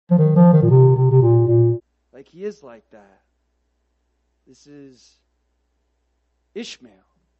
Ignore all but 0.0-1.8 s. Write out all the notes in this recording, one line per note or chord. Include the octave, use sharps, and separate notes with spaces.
F3
D#3
F3
D#3
A#2
C3
C3
C3
A#2
A#2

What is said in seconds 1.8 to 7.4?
Like he is like that. This is Ishmael,